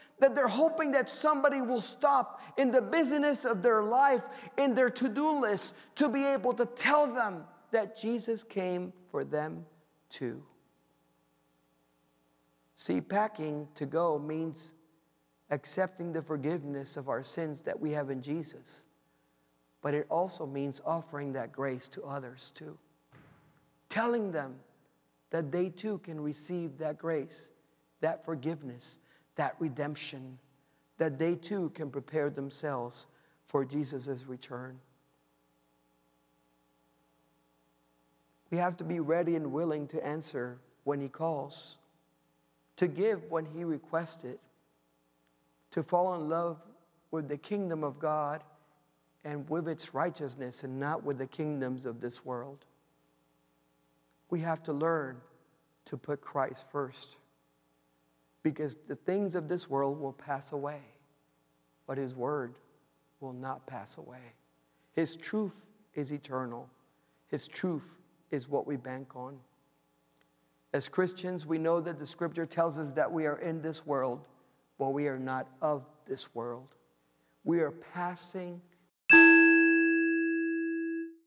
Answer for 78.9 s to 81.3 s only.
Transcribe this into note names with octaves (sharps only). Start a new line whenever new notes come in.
E4 G#6 E7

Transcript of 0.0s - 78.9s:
that they're hoping that somebody will stop in the busyness of their life, in their to do list, to be able to tell them that Jesus came for them too. See, packing to go means accepting the forgiveness of our sins that we have in Jesus, but it also means offering that grace to others too. Telling them that they too can receive that grace, that forgiveness, that redemption, that they too can prepare themselves for Jesus' return. We have to be ready and willing to answer when He calls, to give when He requests it, to fall in love with the kingdom of God and with its righteousness and not with the kingdoms of this world. We have to learn to put Christ first because the things of this world will pass away, but His word will not pass away. His truth is eternal, His truth is what we bank on. As Christians, we know that the scripture tells us that we are in this world, but we are not of this world. We are passing